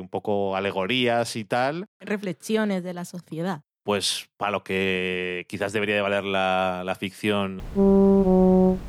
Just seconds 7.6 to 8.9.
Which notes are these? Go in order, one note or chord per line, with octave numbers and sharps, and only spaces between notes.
G3
F#3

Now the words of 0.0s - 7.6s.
un poco alegorías y tal. Reflexiones de la sociedad pues para lo que quizás debería de valer la, la, ficción